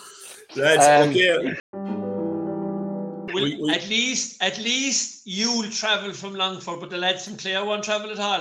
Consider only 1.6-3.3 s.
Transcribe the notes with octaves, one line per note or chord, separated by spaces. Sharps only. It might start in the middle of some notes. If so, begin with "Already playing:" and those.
G3
G#2
B3
E3
G3
G3
G3
G3
B3
G3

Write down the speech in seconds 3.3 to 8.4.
we, we, at least, at least you'll travel from Longford, but the lads from Clare won't travel at all.